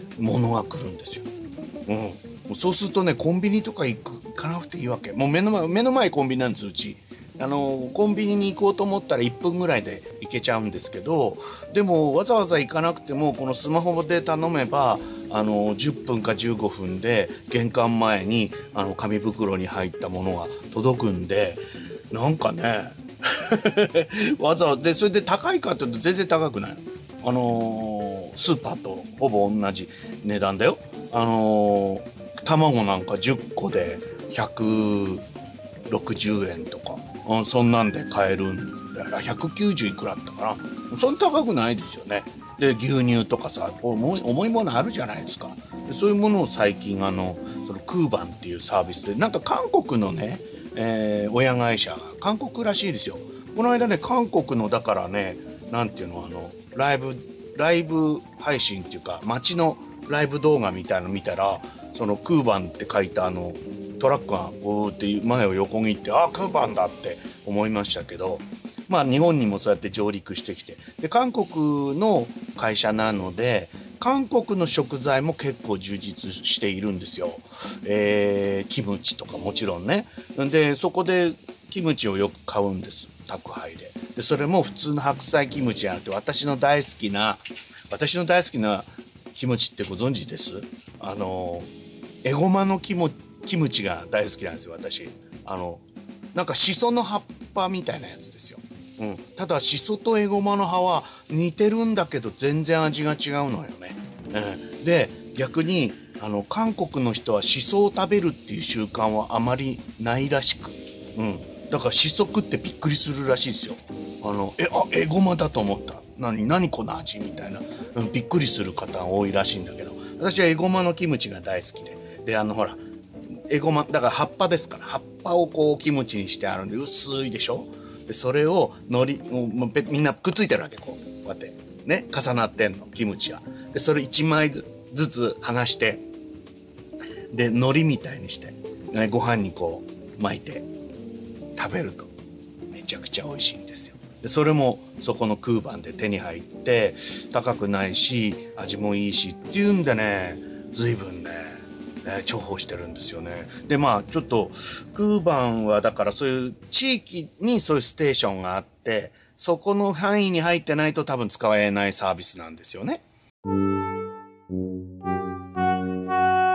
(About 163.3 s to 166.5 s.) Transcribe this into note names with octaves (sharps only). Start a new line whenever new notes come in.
G2 A4
F#2
F#2 G4
F#2 F#4
F#4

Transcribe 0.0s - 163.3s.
物が来るんですよ。うん。そうするとね、コンビニとか行く行かなくていいわけ。もう目の前、目の前コンビニなんです、うち。あのコンビニに行こうと思ったら1分ぐらいで行けちゃうんですけど でもわざわざ行かなくてもこのスマホで頼めば あの10分か15分で玄関前にあの紙袋に入ったものが届くんで なんかねわざわざでそれで高いかっていうと全然高くない。あのー、スーパーとほぼ同じ値段だよ。あのー、卵なんか10個で 160円とか。うん、そんなんで買えるんだ190いくらだったか な。そんな高くないですよね。で牛乳とかさ重い重いものあるじゃないですか。でそういうものを最近あのそのクーバンっていうサービスでなんか韓国のね、えー、親会社韓国らしいですよ。この間ね韓国のだからね何ていうのあのライブライブ配信っていうか街のライブ動画みたいの見たらそのクーバンって書いたあのトラックがブーって前を横切ってああクーバンだって思いましたけどまあ日本にもそうやって上陸してきてで韓国の会社なので韓国の食材も結構充実しているんですよ。えー、キムチとかもちろんね。でそこでキムチをよく買うんです宅配で。でそれも普通の白菜キムチじゃなくて私の大好きな私の大好きなキムチってご存知です？あのエゴマのキムキムチが大好きなんですよ私。あのなんかシソの葉っぱみたいなやつですよ、うん、ただシソとエゴマの葉は似てるんだけど全然味が違うのよね、うん、で逆にあの韓国の人はシソを食べるっていう習慣はあまりないらしく、うん、だからシソ食ってびっくりするらしいですよ。あのえあエゴマだと思った。何何この味みたいな、うん、びっくりする方が多いらしいんだけど。私はエゴマのキムチが大好きで。であのほらエゴマだから葉っぱですから葉っぱをこうキムチにしてあるんで薄いでしょ？でそれを海苔もうみんなくっついてるわけこうこうやって。ね重なってんのキムチは。でそれ1枚ず つ剥がして。で海苔みたいにして、ね、ご飯にこう巻いて食べると。めちゃくちゃ美味しいんですよ。でそれもそこの空番で手に入って高くないし味もいいしっていうんでね随分ねね、重宝してるんですよね。でまあちょっとクーバンはだからそういう地域にそういうステーションがあってそこの範囲に入ってないと多分使えないサービスなんですよね。